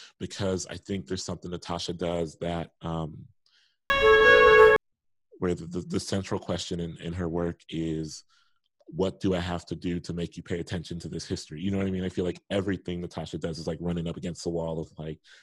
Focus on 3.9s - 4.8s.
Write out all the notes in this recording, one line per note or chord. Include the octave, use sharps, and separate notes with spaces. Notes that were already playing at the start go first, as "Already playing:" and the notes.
Already playing: C#5
A4
B4 C#5
A4
A4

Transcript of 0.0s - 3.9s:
because I think there's something Natasha does that, um,